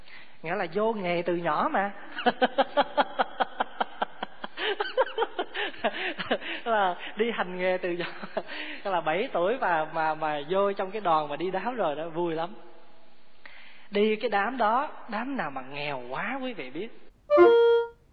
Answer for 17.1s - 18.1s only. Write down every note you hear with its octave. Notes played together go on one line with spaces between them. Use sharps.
D5
F4
A#4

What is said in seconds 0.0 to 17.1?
Nghĩa là vô nghề từ nhỏ mà. Là đi hành nghề từ là bảy tuổi và, mà mà vô trong cái đoàn mà đi đám rồi đó, vui lắm. Đi cái đám đó, đám nào mà nghèo quá quý vị biết,